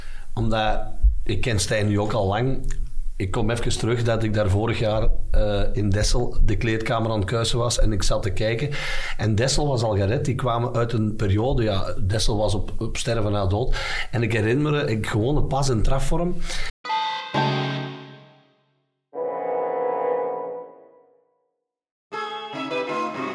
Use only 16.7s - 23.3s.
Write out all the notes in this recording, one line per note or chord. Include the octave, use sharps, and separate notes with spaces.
B4 C5 A5 D#6
C#3 F#3 G#3 A3 D#4 F#4 G5
A#1 C#3 E3 B3 A#4 B4
A3 G#4 A4
C3 D#4 E5
D#4 G4 B4
A3 D#4 F4
G2 C3 F#4